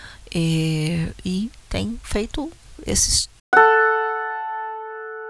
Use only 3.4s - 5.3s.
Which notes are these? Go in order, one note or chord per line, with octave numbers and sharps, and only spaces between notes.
A4 F#5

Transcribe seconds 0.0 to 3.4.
é, e tem feito esses